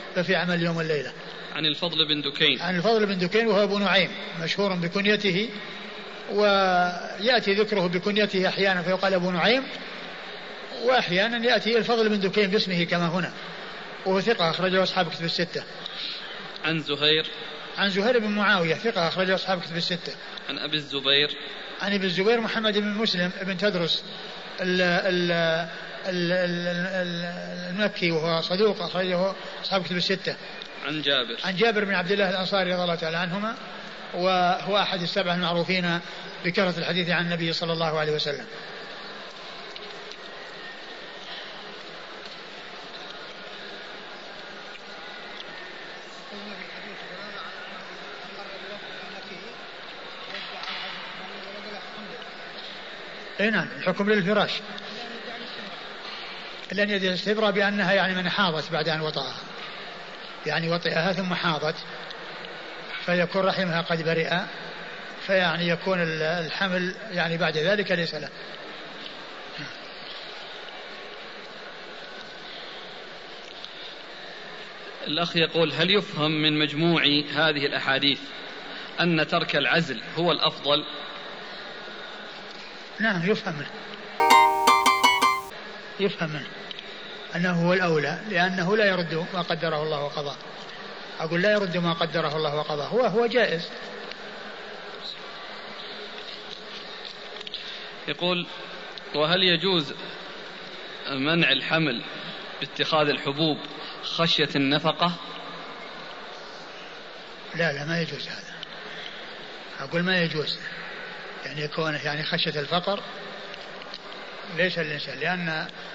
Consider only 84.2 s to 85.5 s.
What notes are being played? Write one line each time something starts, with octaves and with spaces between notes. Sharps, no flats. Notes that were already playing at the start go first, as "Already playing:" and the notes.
Already playing: D#4 G4 A#4
A#5 C6
C6 D6
C6 D6
B5 C#6
C6 D6